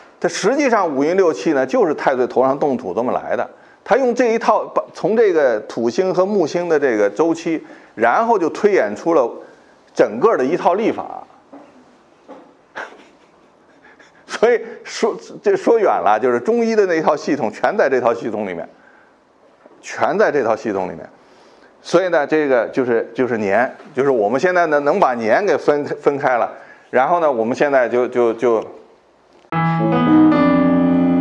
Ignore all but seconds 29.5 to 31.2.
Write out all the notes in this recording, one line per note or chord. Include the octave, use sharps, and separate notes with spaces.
E3
A2
B3
G#2
F2 D4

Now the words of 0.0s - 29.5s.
它实际上五运六气呢，就是太岁头上动土这么来的。他用这一套把从这个土星和木星的这个周期，然后就推演出了整个的一套历法。所以说这说远了，就是中医的那一套系统全在这套系统里面，全在这套系统里面。所以呢，这个就是就是年，就是我们现在呢能把年给分分开了，然后呢，我们现在就就就，